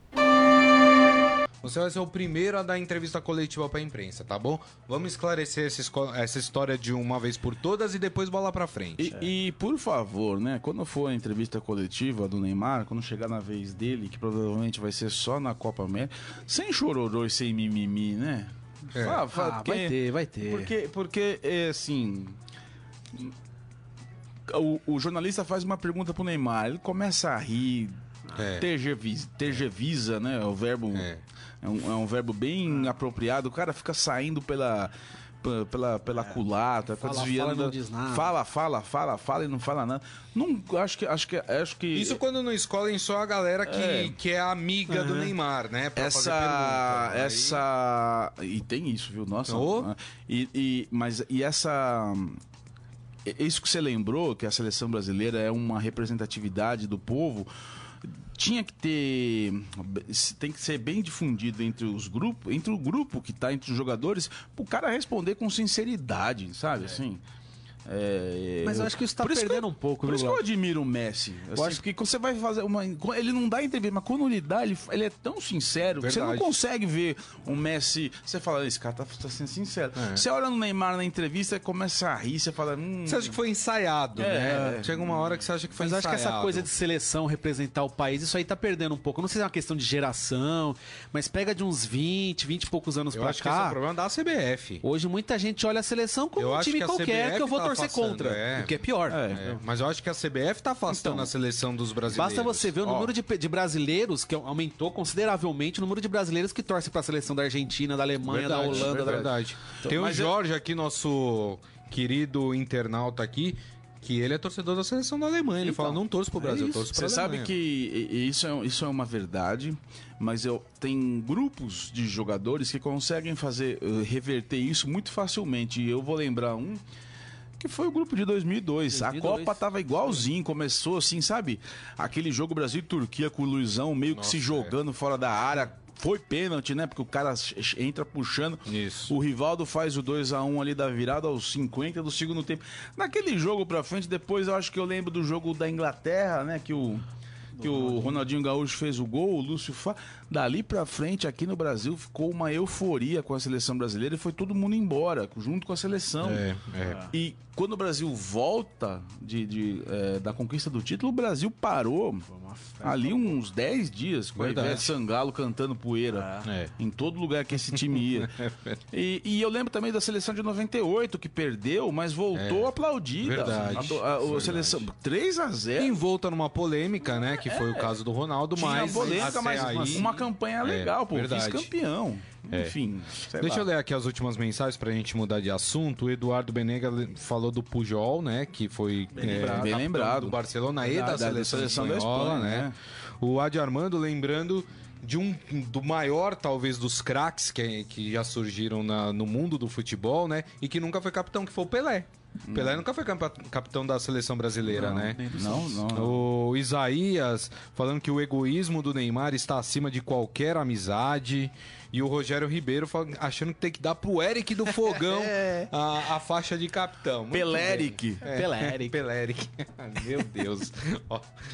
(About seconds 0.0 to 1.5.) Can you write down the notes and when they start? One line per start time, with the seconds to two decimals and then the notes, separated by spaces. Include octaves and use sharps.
0.17 C4 D5